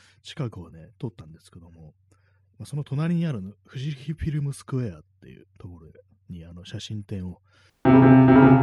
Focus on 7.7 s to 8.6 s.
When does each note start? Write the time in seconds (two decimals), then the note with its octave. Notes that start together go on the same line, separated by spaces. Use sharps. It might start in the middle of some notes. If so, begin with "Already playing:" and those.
7.85 C3
7.93 C#3
8.02 C3
8.28 C3
8.35 C#3
8.42 C3